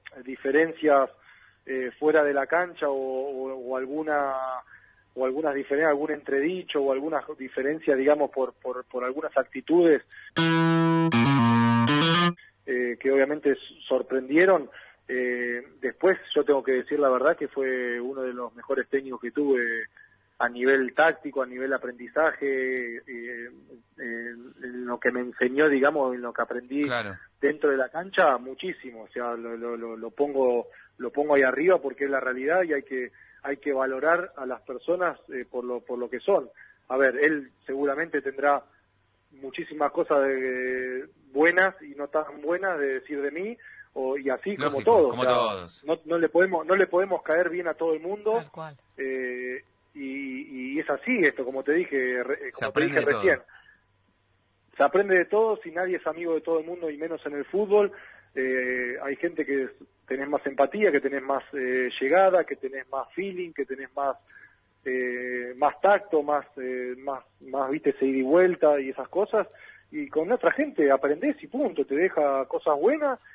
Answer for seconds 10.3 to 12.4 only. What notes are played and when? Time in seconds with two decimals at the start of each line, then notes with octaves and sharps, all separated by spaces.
10.38 E3
11.13 A#2
11.26 C#3
11.39 A#2
11.89 D3
12.01 E3
12.14 F3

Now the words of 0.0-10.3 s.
diferencias fuera de la cancha o alguna o algunas diferencias, algún entredicho o algunas diferencias, digamos, por, por, por algunas actitudes